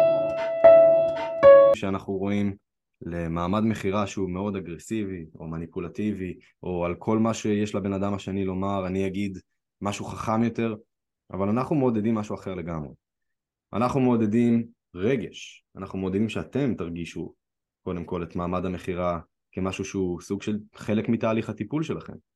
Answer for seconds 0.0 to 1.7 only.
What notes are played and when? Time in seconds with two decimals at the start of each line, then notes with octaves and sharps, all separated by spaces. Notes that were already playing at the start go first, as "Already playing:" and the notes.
Already playing: E5
0.64 E5
1.43 C#5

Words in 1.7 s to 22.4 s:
שאנחנו רואים למעמד מכירה שהוא מאוד אגרסיבי או מניפולטיבי, או על כל מה שיש לבן אדם השני לומר, אני אגיד משהו חכם יותר, אבל אנחנו מעודדים משהו אחר לגמרי. אנחנו מעודדים רגש, אנחנו מעודדים שאתם תרגישו קודם כל את מעמד המכירה כמשהו שהוא סוג של חלק מתהליך הטיפול שלכם.